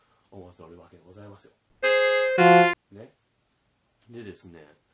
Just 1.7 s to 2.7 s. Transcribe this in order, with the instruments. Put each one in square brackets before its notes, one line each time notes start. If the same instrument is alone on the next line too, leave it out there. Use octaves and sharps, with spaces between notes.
[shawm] G#4 [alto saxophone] C5
[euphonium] F3 [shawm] F4 [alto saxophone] F#4